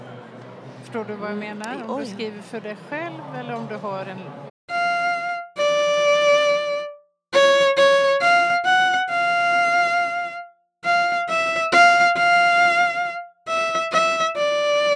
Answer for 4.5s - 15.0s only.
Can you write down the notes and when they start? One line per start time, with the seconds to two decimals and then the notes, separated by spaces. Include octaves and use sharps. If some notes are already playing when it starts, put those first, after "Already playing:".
4.71 F5
5.57 D5
7.33 C#5
7.77 C#5
8.22 F5
8.66 F#5
9.09 F5
10.85 F5
11.29 E5
11.72 F5
12.17 F5
13.48 E5
13.92 E5
14.36 D5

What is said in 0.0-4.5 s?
Förstår du vad jag menar? Om Oj. du skriver för dig själv eller om du har en